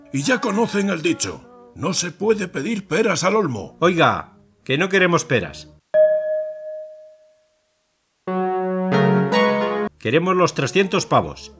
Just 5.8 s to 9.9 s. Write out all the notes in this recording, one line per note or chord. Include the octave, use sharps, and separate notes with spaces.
D#5
F#3
C#3 A3 A#4
G#3 B4 A#5 C#6
F4 G#4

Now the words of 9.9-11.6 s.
Queremos los 300 pavos.